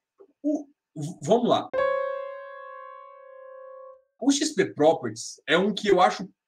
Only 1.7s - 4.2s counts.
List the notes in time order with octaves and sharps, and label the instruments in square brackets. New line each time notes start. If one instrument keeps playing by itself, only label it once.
[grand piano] C5 C#5